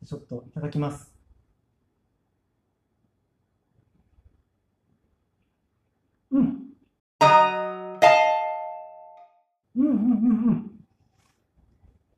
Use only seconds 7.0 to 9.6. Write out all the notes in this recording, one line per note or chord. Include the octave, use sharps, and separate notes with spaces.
F#3 D#5 A#5
D#5 F5 A5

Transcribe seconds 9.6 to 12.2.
うん、うん、うん、うん。